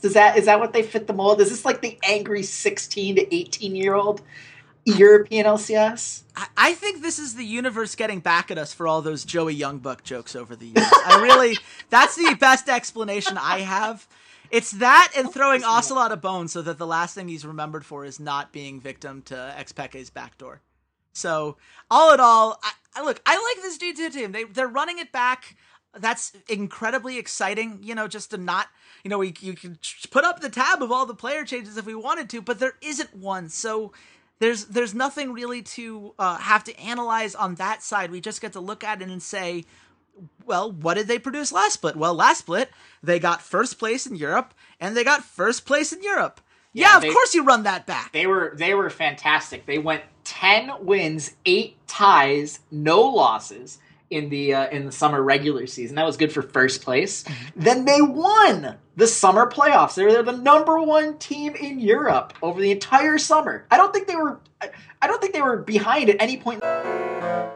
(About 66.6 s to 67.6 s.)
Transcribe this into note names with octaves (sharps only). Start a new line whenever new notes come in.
A#2 C#3 B4 E5
A#2 F3 A3 B3 F#4
A2 F3